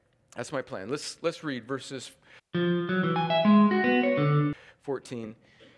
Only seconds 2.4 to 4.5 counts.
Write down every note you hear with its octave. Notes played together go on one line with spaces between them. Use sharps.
F3
F#3
E3
G#5
E5
G#3
F#4
B3
C#5
D3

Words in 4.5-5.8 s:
14